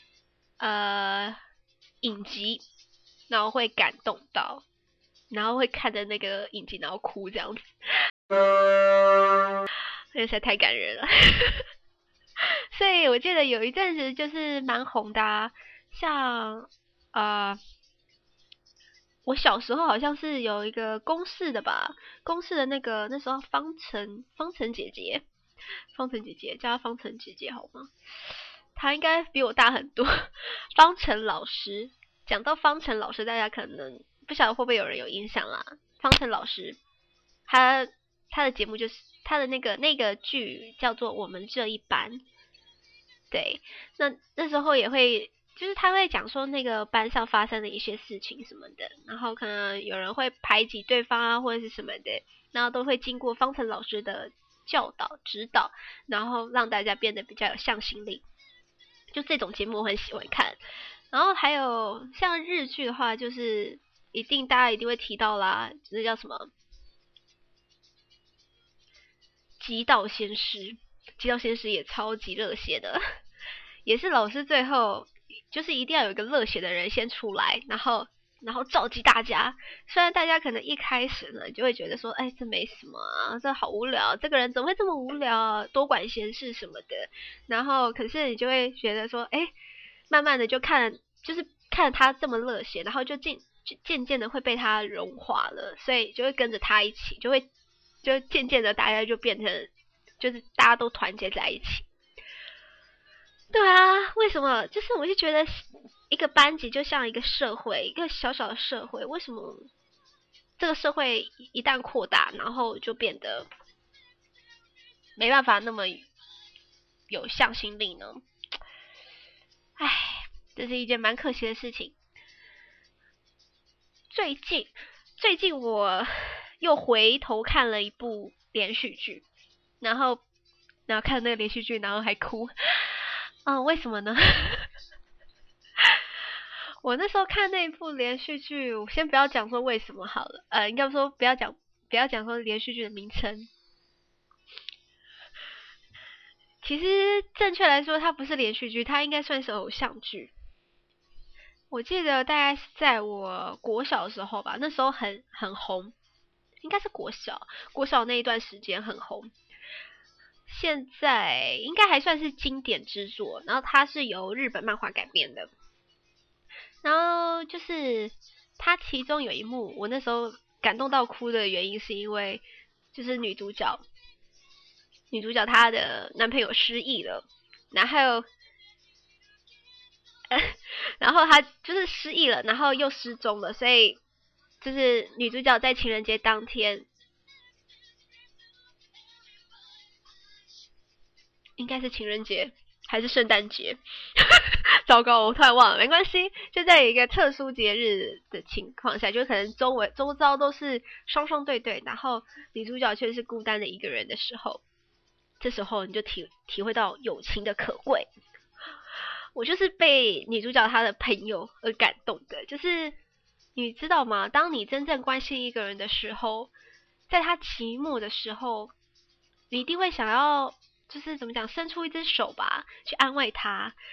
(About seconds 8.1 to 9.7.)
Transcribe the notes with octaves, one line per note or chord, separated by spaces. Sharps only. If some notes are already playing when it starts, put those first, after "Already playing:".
G3